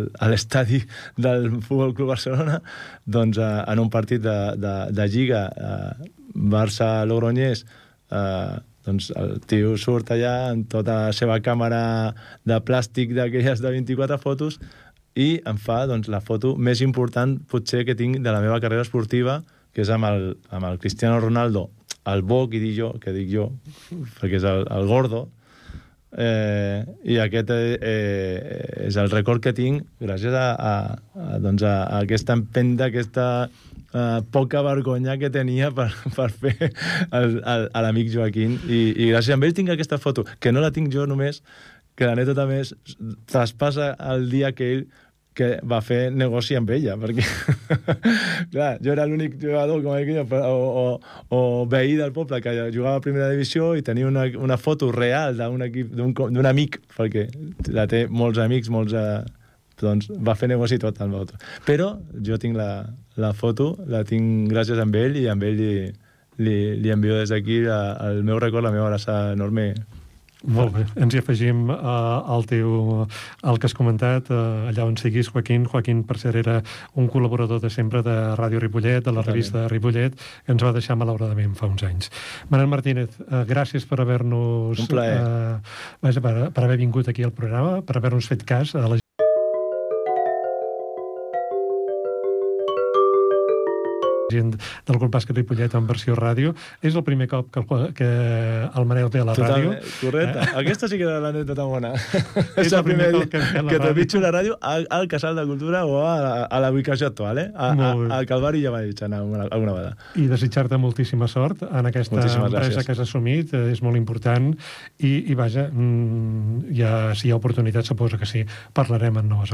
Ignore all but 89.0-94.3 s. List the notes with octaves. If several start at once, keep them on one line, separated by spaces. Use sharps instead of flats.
A4 D#5
F#4
F#4
C5
A4
F#4 F#5
F5
F#4 E5
C5
A4
F#4
F#4
C5
B4 F5
G4
G4
D5
B4
G4
G4
D5
C#6
B4
G4 D6
G4
D5
A4
F4
F4
C5 C#6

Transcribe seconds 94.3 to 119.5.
gent del Club Bàsquet Ripollet en versió ràdio. És el primer cop que el, que el Manel ve a la ràdio. Totalment, correcte. Eh? Aquesta sí que era l'anècdota bona. És és el primer primer cop que que, que ràdio. trepitjo la ràdio al, al Casal de Cultura o a, la, a la ubicació actual, eh? A, a, al Calvari ja vaig anar una, alguna vegada. i desitjar-te moltíssima sort en aquesta Moltíssimes empresa gràcies. que has assumit, eh, és molt important i, i vaja, mm, ja, si hi ha oportunitat suposo que sí, parlarem en noves